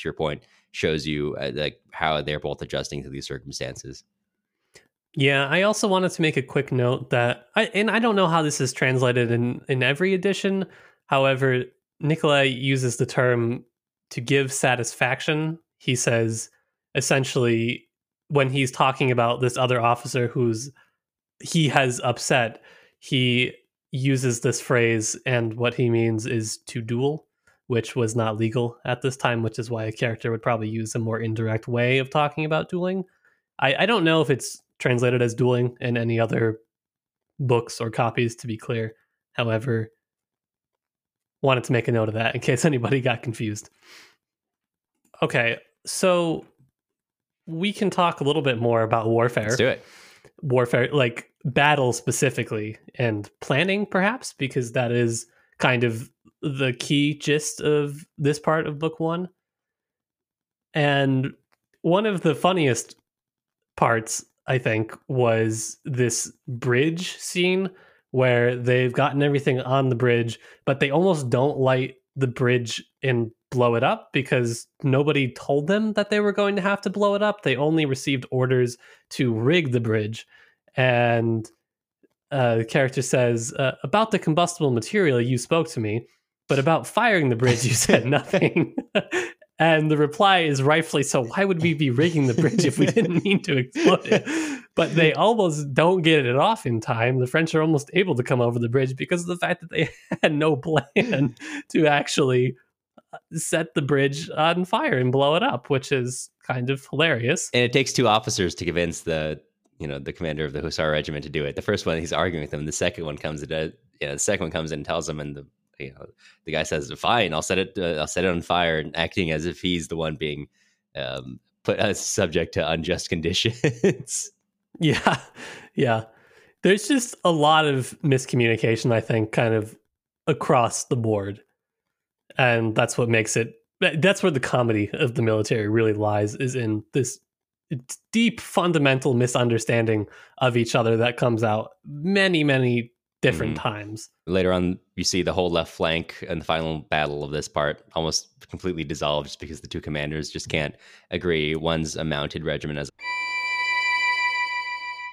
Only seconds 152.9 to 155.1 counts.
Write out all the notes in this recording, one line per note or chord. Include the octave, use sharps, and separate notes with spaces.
B5 D7